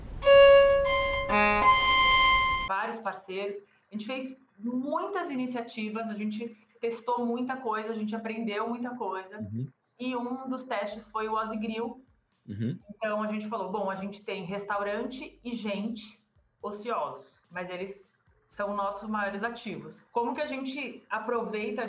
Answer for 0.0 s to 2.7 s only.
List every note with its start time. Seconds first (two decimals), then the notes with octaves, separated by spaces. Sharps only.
0.24 C#5
0.86 C6
1.30 G#3
1.64 C6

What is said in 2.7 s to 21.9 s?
vários parceiros. A gente fez muitas iniciativas, a gente testou muita coisa, a gente aprendeu muita coisa. Uhum. E um dos testes foi o Ozzy Grill. Uhum. Então a gente falou: bom, a gente tem restaurante e gente ociosos, mas eles são nossos maiores ativos. Como que a gente aproveita